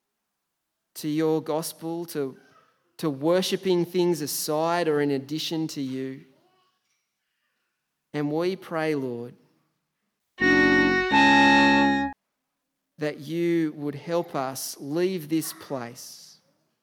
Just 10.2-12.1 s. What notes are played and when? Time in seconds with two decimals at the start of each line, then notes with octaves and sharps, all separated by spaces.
10.40 F#1 D4 F#4 A#6
11.12 C#2 C#4 G#5 A5 A#6